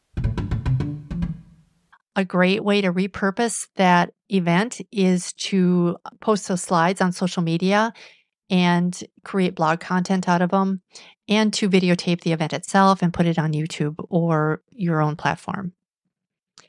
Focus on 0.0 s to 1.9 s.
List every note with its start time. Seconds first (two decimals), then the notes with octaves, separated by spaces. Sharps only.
0.17 A#2
0.24 A2
0.38 G2
0.51 A2
0.66 C3
0.80 D3
1.11 F3
1.22 D#3